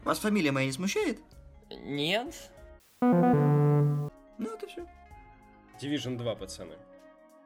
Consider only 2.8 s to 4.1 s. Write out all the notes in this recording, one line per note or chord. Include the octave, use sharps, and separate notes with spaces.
B3
F3
B3
D3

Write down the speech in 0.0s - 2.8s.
Вас фамилия моя не смущает? Нет.